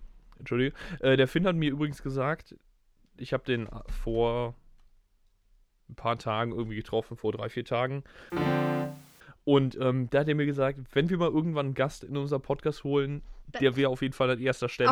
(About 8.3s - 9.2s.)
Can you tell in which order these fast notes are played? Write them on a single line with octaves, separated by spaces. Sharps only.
F3 D3 D4 C4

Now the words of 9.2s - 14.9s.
Und ähm, da hat er mir gesagt, wenn wir mal irgendwann einen Gast in unser Podcast holen, der wäre auf jeden Fall an erster Stelle.